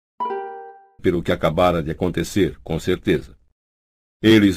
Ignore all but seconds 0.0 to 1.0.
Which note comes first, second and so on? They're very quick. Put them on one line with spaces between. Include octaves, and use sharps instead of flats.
B5 A#4 G4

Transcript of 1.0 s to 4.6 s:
pelo que acabara de acontecer, com certeza. Eles